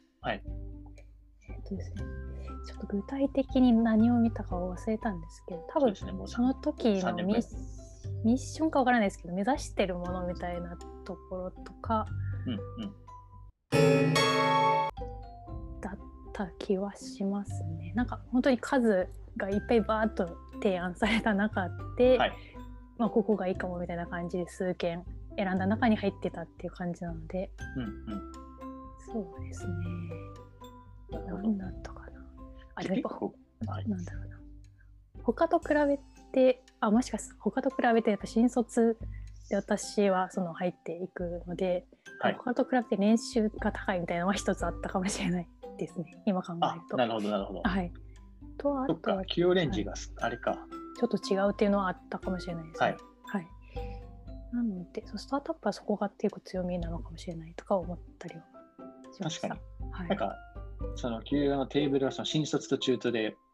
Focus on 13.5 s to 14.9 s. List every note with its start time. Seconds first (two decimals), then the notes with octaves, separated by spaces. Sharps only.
13.72 C3 D#3 C#4 A4
14.16 D#3 A4 C#5 D#5 C#6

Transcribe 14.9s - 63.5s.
だった気はしますね。なんか本当に数がいっぱいバーッと提案された中で、はい。まあ、ここがいいかもみたいな感じで数件選んだ中に入ってたっていう感じなのでうんうん。そうですね。何。だったかな。あでもやっぱ。なんだろうな。他と比べて、あ、もしかすると他と比べて、やっぱ新卒で私はその入っていくので、はい他と比べて年収が高いみたいなのは一つあったかもしれないですね。今考えある、と。なるほど、なるほど。はい。と、あとは、給与レンジが、あれか。ちょっと違うっていうのはあったかもしれないですね。はい。はい。なので、そうスタートアップはそこが結構強みなのかもしれないとか思ったりはしました。確かに。はいなん。か、その給与のテーブルはその新卒と中途で、